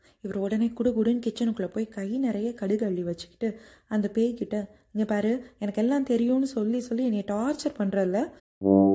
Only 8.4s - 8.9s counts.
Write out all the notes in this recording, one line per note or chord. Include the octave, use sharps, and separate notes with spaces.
G2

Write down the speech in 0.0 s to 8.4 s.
இவர் உடனே குடு குடுன்னு கிச்சனுக்குள்ளே போய் கை நிறைய கடுகு அள்ளி வச்சுக்கிட்டு அந்த பேய்கிட்ட இங்கே பாரு எனக்கு எல்லாம் தெரியும்னு சொல்லி சொல்லி என்னை டார்ச்சர் பண்ணுறதில்ல